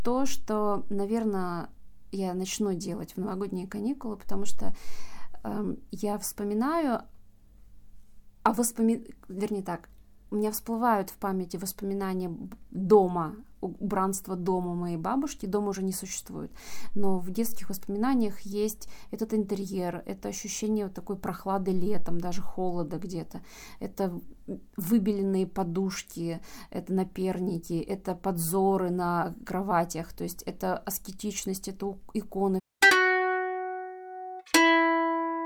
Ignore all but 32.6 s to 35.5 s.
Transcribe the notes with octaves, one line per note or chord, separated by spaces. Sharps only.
G4
F#4
E4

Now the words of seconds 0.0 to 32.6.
то, что, наверное, я начну делать в новогодние каникулы, потому что э, я вспоминаю, а воспоми... вернее так, у меня всплывают в памяти воспоминания дома, убранство дома моей бабушки. Дом уже не существует. Но в детских воспоминаниях есть этот интерьер, это ощущение вот такой прохлады летом, даже холода где-то. Это выбеленные подушки, это наперники, это подзоры на кроватях, то есть это аскетичность, это иконы